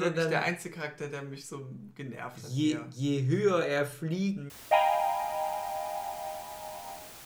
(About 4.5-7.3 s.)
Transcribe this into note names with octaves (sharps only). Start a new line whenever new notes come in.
D#5 F5 G5 G#5 A#5 B5